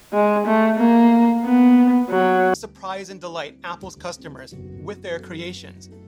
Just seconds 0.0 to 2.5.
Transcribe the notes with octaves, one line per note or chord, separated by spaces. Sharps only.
G#3
A3
A#3
B3
F#3